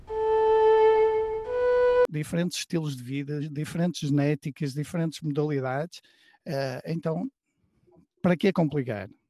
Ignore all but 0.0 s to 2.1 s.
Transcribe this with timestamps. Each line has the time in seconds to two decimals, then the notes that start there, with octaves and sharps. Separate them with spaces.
0.13 A4
1.49 B4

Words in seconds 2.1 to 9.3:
diferentes estilos de vida, diferentes genéticas, diferentes modalidades. Uh, então, para que complicar?